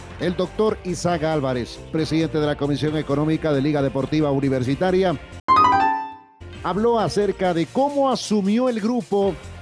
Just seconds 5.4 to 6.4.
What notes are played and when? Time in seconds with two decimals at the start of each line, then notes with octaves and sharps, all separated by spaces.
5.48 C6
5.56 D#6
5.64 B5
5.72 G5
5.80 A5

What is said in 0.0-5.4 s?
El doctor Isaac Álvarez, presidente de la Comisión Económica de Liga Deportiva Universitaria,